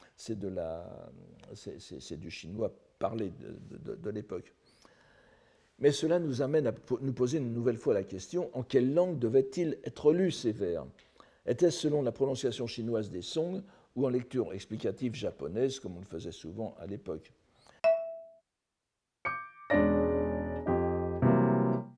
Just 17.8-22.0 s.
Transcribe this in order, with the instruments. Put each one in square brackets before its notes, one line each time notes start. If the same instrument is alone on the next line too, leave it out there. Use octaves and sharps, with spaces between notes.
[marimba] E5
[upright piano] D6 G6 C#7
E1 G#3 C#4 D4 D5 A#6
F2 G4 D#5
C3 E3 F#3 G3 A#3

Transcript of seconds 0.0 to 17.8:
c'est du chinois parlé de, l'époque. Mais cela nous amène à nous poser une nouvelle fois la question en quelle langue devaient-ils être lus ces vers? Était-ce selon la prononciation chinoise des Song ou en lecture explicative japonaise, comme on le faisait souvent à l'époque?